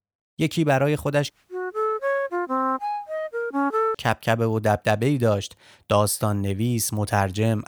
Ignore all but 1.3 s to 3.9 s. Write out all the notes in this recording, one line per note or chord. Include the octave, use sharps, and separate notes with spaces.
F#4
A4
C#5
F4
C4
G#5
D#5
A#4
C#4
A4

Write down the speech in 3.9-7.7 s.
کپکبه و دبدبه ای داشت داستان نویس، مترجم،